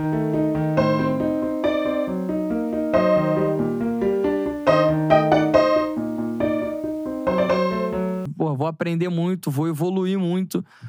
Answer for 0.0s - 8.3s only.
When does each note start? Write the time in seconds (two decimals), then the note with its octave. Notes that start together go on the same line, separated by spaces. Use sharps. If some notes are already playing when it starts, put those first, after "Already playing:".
Already playing: D#3
0.13 A3
0.34 D#4
0.55 D#3
0.77 A2 C5
0.99 C4
1.20 D#4
1.42 C4
1.64 D#4 D5
1.85 C4
2.07 F#3
2.29 D#4
2.50 A#3
2.73 D#4
2.93 F#3 C5 D#5
3.16 D#3
3.36 G3
3.59 A#2
3.81 A#3
4.01 G3
4.24 D4
4.46 D4
4.67 D#3 C5 D#5
4.89 D#3
5.10 A3 D#5 G5
5.32 D#4 D5 F#5
5.54 D#4 C5 D#5
5.76 D#4
5.97 A#2
6.18 A#2
6.40 D#4 D5
6.62 D#4
6.84 D#4
7.06 C4
7.27 F#3 C5
7.38 D5
7.48 F#3 C5
7.71 A3
7.93 F#3